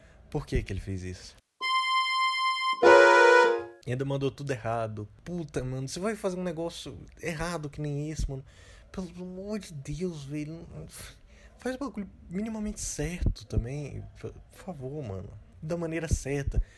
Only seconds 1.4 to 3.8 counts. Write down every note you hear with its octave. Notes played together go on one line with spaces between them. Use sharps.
C6
F4 G#4 A#4 B4 C#5